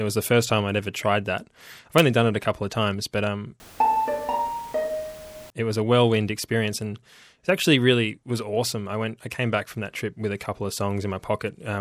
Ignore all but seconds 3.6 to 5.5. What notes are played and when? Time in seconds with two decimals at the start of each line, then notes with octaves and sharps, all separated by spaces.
3.80 A5
4.08 D5
4.29 A#5
4.74 D#5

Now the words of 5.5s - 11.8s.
it was a whirlwind experience, and it actually really was awesome. I went, I came back from that trip with a couple of songs in my pocket. Uh,